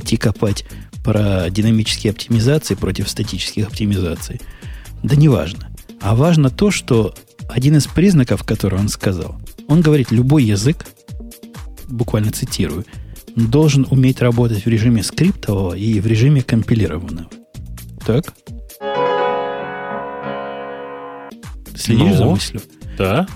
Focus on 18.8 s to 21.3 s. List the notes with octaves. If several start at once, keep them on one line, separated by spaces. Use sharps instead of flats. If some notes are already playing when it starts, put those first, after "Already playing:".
Already playing: C#2 G#4 C#5
C#3 F#3 B4
G#4
F#4 B4
C#2
C#3 F#3
C#2
C#3 G#3